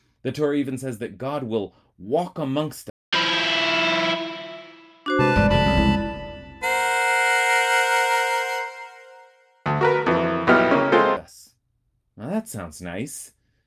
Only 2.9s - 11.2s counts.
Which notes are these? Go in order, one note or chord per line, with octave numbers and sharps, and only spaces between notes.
F3 E4
D4 F#4 C5
C3 G#3 B4 A5
E1 G2 G#3 D5
F1 B2 D3 A5 B5
C2 F2 C#3
G#3 E4
A#4 C5 F#5
D2
F#4 A#4 B4
F2 E3
B1 F#3 G3 B3 E4 F6
C#3 A#3 C#4
G#3 C4 F4 A4 C5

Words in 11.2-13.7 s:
us. Now that sounds nice.